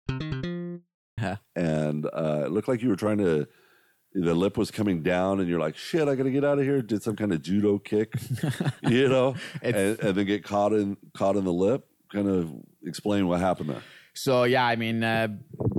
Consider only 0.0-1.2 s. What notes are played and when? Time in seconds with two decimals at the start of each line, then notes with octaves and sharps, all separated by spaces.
0.09 C3
0.20 D#3
0.32 C3
0.43 F3